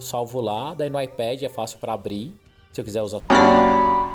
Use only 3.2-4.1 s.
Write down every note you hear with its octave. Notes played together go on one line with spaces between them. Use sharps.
F#2 A#3 D4 G4 C#5 D5 B5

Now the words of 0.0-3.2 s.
salvo lá, daí no iPad é fácil pra abrir. Se eu quiser usar